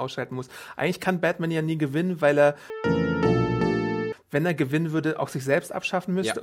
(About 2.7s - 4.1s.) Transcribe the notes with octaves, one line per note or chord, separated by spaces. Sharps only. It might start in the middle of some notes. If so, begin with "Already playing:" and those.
Already playing: A4
F2 C#3 E3 A3 A#4
B1 A#2 F3 A#3 D4 A4
A#2 F3 A3 D4 G4 A4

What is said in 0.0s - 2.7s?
ausschalten muss. Eigentlich kann Batman ja nie gewinnen, weil er,